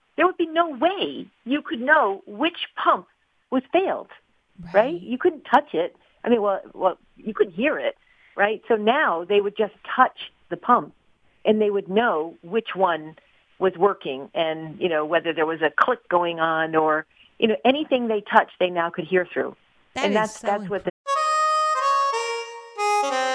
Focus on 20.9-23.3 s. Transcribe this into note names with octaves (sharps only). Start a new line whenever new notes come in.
C#5
D#5
C5
C#5
A#4
G#4
C#4
C4